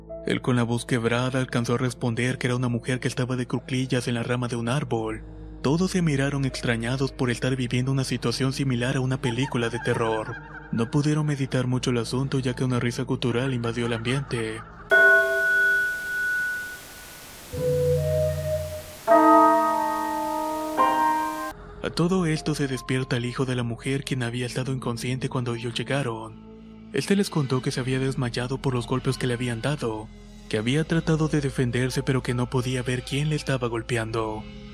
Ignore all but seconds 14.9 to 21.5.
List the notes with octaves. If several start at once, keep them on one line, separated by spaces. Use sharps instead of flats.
G4 E5 F#6
F2 D3 B4
D#5
A3 D#4
G5 A#5 C6